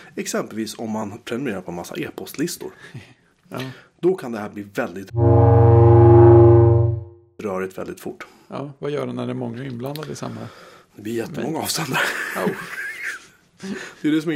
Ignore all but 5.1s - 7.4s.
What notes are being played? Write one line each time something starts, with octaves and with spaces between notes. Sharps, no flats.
F#2 A#2